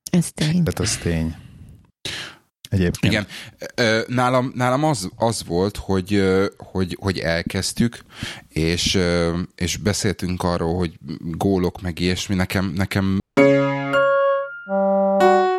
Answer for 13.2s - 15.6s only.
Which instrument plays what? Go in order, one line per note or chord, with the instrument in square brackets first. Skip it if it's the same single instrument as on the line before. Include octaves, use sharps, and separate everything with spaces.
[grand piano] C#3 C#5 C#7
[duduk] C#5 [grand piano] F6
[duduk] G3
[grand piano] F#4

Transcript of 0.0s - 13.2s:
Ez tény. Tehát az tény. Egyébként. Igen. Nálam, nálam az, az volt, hogy, hogy, hogy elkezdtük, és, és beszéltünk arról, hogy gólok meg ilyesmi. Nekem, nekem